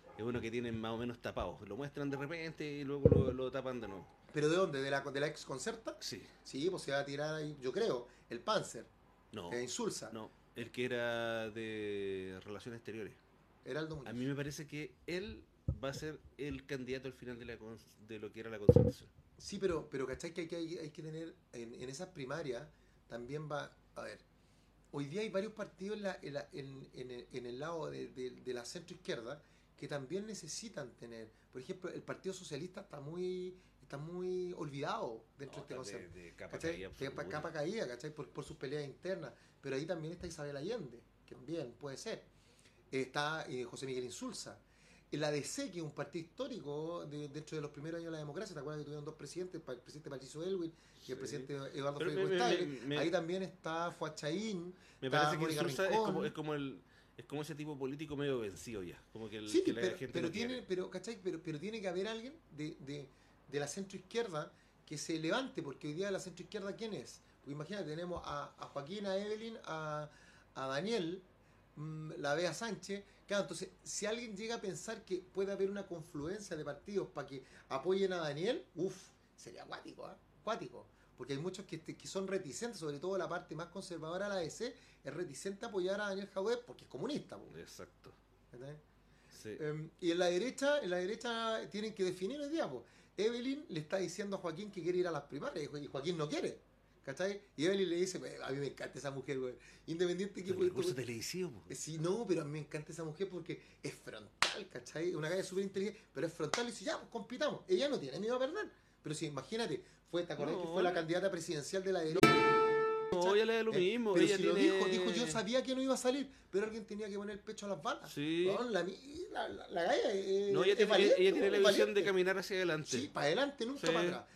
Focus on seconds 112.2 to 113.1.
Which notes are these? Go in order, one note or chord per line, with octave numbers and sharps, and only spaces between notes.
A4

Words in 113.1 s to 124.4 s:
No, ella le da lo Eh, mismo. Pero ella si lo dijo, dijo, yo sabía que no iba a salir, pero alguien tenía que poner el pecho a las balas. Sí. Weón, la, la, la, la galla es, No, ella es tiene, valiente, ella tiene weón, la visión de caminar hacia adelante. Sí, para adelante, nunca Sí, para atrás.